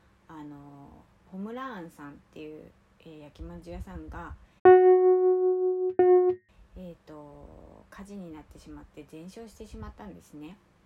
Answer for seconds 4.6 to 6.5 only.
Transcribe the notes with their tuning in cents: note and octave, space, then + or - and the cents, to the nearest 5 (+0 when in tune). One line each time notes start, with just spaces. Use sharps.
F#4 -10
F#4 -35